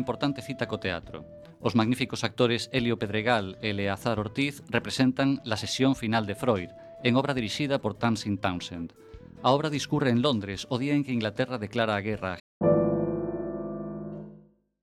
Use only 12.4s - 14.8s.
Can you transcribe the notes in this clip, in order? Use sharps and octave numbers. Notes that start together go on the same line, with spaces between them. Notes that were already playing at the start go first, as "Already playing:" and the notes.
G#1 E3 F3 A3 B3 D5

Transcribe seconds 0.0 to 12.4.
importante cita co teatro, Os magníficos actores Helio Pedregal e Leazar Ortiz representan la sesión final de Freud, en obra dirixida por Tamsin Townsend. A obra discurre en Londres o día en que Inglaterra declara a guerra a